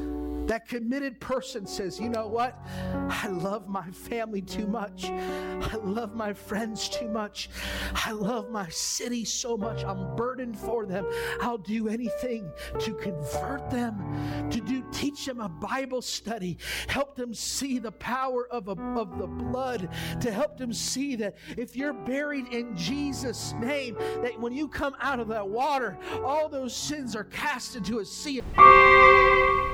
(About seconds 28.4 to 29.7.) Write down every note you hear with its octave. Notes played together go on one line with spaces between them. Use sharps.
G4 C5 C#6 D6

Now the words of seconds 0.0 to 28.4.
That committed person says, you know what? I love my family too much. I love my friends too much. I love my city so much. I'm burdened for them. I'll do anything to convert them, to do teach them a Bible study, help them see the power of, a, of the blood, to help them see that if you're buried in Jesus' name, that when you come out of that water, all those sins are cast into a sea